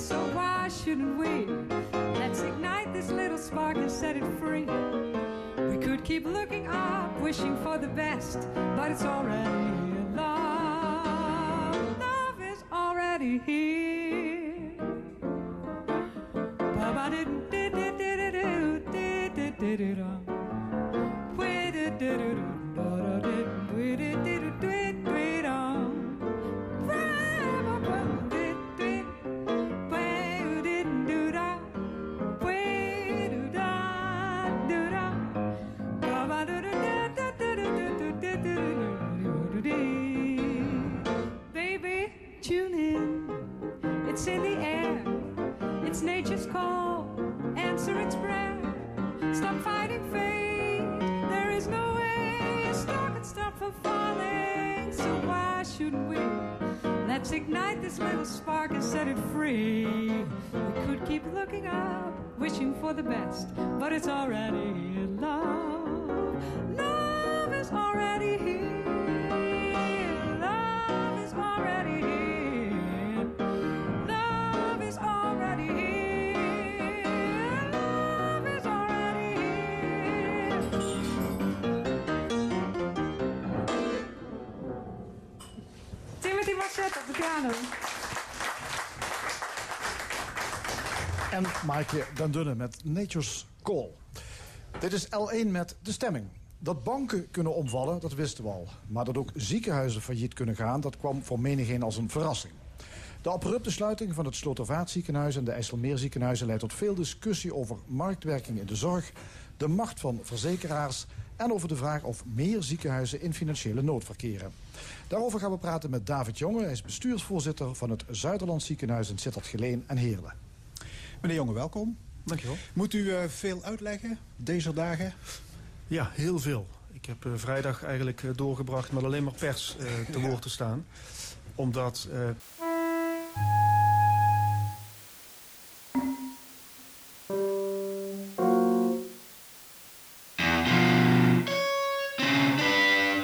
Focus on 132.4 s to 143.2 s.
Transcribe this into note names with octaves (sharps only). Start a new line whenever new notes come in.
E4
G#2 G#5
C4
G3
F#3 A#3 F4 F#4 C5
E2
B2 F3
C#5
C#3 C4
D4 B4